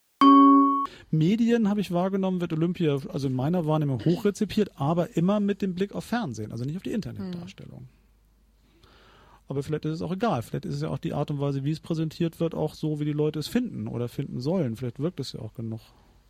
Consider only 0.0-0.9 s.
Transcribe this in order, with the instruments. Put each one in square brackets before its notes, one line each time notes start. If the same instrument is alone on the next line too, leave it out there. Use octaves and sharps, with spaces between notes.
[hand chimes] C#4 G4 C#6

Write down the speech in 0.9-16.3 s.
Medien habe ich wahrgenommen, wird Olympia, also in meiner Wahrnehmung hochrezipiert, aber immer mit dem Blick auf Fernsehen, also nicht auf die Internetdarstellung. Aber vielleicht ist es auch egal. Vielleicht ist es ja auch die Art und Weise, wie es präsentiert wird, auch so, wie die Leute es finden oder finden sollen. Vielleicht wirkt es ja auch genug.